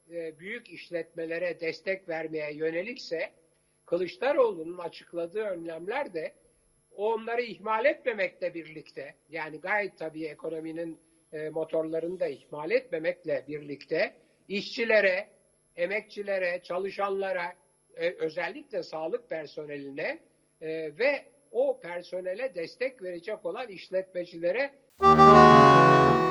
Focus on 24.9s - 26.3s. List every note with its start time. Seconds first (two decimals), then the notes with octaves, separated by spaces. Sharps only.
25.01 D#2 G4
25.17 G4
25.26 G#3
25.33 F#4
25.49 C#3
25.74 E3
25.99 D#2